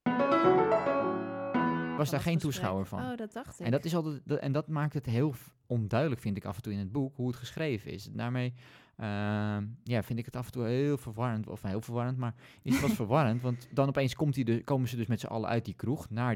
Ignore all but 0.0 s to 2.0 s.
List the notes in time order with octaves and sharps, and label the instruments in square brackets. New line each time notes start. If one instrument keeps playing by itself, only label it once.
[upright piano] B3
C#4
E4
E2 C#3 F#3 F#4
A4
E5
C#4
A2 F#3
E2 E3 B3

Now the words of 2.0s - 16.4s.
was daar geen gesprek? toeschouwer van. Oh, dat dacht ik. En dat, is altijd, dat- en dat maakt het heel onduidelijk, vind ik af en toe in het boek, hoe het geschreven is. Daarmee ehm, ja, vind ik het af en toe heel verwarrend, of heel verwarrend, maar is wat verwarrend. Want dan opeens komt hij komen ze dus met z'n allen uit die kroeg naar